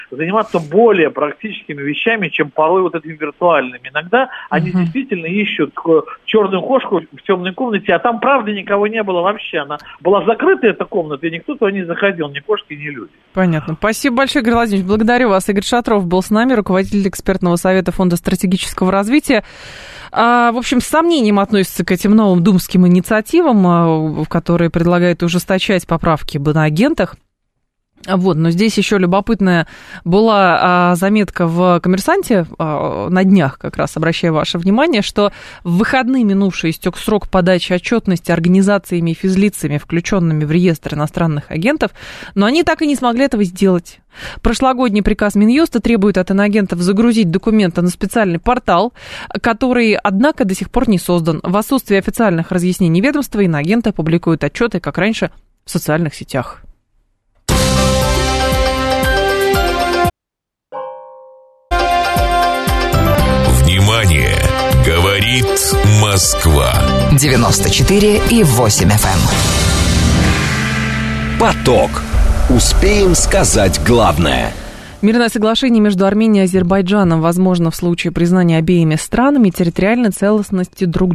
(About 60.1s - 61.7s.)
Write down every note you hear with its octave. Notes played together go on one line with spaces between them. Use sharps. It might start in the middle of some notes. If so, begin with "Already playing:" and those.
C5 D5 G#5 A#5 C6 C#6